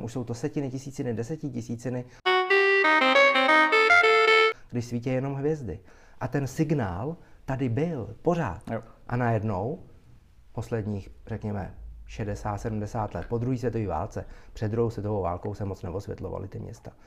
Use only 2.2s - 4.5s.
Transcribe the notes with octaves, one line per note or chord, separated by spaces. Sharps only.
F#4
G4
D#4
C4
C#5
C4
D#4
A4
F5
A4
A4